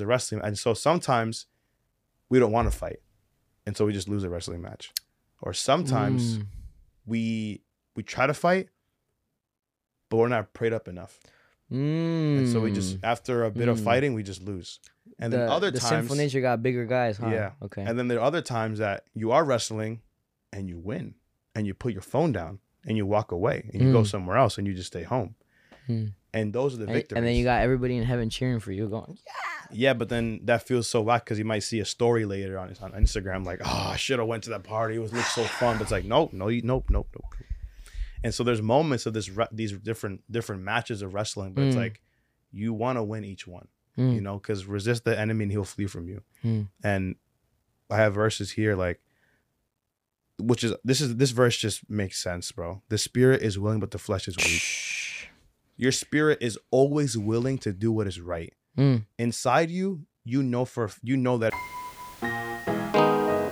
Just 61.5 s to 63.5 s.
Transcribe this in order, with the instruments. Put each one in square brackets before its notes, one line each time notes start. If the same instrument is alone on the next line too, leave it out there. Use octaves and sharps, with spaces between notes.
[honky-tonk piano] B5 C7
A#2 A#6
B1 E3 G#3
[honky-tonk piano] D#3 [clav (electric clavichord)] G#3 B3 D#4
[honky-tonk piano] F#1 D#5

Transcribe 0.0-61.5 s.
the wrestling. And so sometimes we don't want to fight. And so we just lose a wrestling match. Or sometimes mm. we we try to fight, but we're not prayed up enough. Mm. And so we just, mm. after a bit of mm. fighting, we just lose. And the, then other the times, sinful nature got bigger guys, huh? yeah. Okay. And then there are other times that you are wrestling and you win and you put your phone down and you walk away and you go mm. somewhere else and you just stay home. And those are the and, victories. and then you got everybody in heaven cheering for you, going, "Yeah." yeah, but then that feels so whack because you might see a story later on, on Instagram like, oh, I should have went to that party. It was looked so fun. But it's like, nope, no, you, nope, nope, nope. And so there's moments of this re- these different different matches of wrestling, but it's mm. like you want to win each one, mm. you know, because resist the enemy and he'll flee from you. Mm. And I have verses here like, which is this is this verse just makes sense, bro. The spirit is willing, but the flesh is weak. Your spirit is always willing to do what is right. Mm. Inside you, you know for you know that